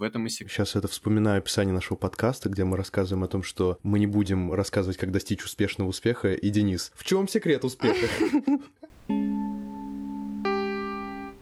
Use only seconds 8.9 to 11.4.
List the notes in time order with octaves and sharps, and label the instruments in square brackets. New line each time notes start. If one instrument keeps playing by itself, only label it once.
[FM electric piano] G#3 C#4 A5
[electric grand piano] G4